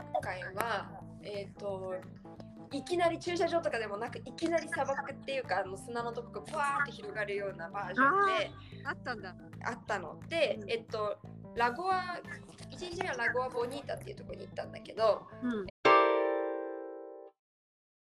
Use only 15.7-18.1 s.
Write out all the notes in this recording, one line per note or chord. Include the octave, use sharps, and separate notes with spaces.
E4 G4 A4 A#4 C5 D5